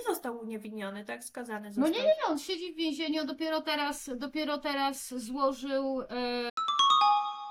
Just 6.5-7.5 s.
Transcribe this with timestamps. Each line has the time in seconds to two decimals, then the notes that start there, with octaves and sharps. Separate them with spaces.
6.57 E6
6.68 D6
6.79 C#6
6.90 D#6
7.01 G#5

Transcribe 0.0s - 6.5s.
został uniewinniony, tak? Skazany No został. nie, nie, nie, on siedzi w więzieniu, dopiero teraz, dopiero teraz złożył e,